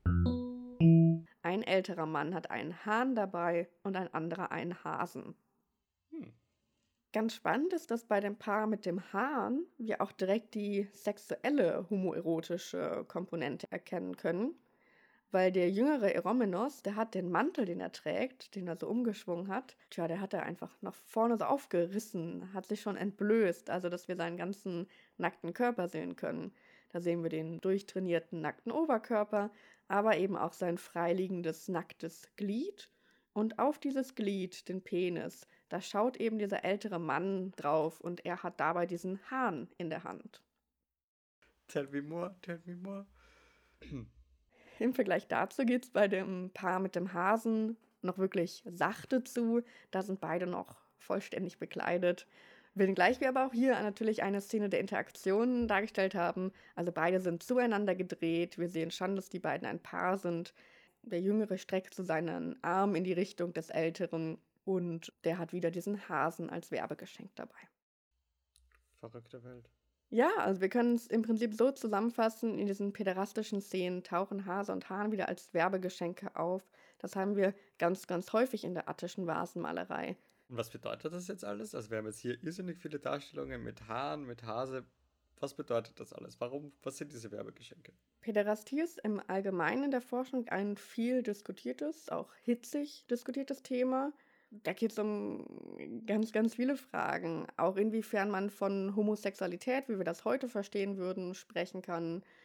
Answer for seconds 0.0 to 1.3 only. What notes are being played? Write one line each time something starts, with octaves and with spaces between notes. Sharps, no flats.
F2
B3
E3